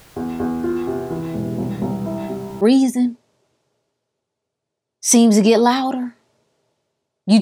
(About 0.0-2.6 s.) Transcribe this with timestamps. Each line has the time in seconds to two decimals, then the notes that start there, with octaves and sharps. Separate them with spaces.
0.16 E2
0.40 E2
0.64 F4
0.87 C3
1.10 E3
1.35 E1
1.58 C2
1.82 C2
2.06 E4
2.29 C3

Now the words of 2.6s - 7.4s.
reason? Seems to get louder. You